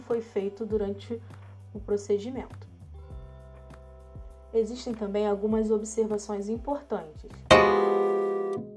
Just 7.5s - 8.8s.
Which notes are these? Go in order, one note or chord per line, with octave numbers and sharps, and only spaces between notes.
F3 G#3 B3 F#4 G4 C5 D#5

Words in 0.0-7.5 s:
foi feito durante o procedimento. Existem também algumas observações importantes.